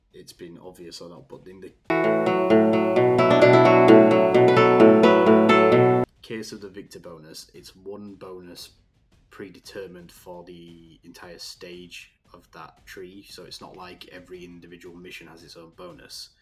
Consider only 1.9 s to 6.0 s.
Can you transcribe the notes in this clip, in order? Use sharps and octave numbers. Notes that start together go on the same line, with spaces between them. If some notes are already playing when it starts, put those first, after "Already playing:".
Already playing: E3 F#4 A4
A2
F#3
A2
F#3
B2
F#3 E4
D4
B2 D4
E4
F#3 F#4
A2
F#3
B2
B4
F#3 A4
A2
F#3 B4
A2
F#3 A4
B2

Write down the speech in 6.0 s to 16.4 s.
case of the Victor bonus, it's one bonus predetermined for the entire stage of that tree. So it's not like every individual mission has its own bonus.